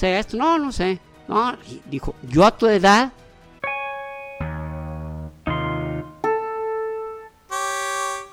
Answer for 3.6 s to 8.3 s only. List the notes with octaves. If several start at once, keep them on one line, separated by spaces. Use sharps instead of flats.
C#5 G#5
D#2
D#2 C3 D#3 D#4 F4 C6
A4
G4 C#5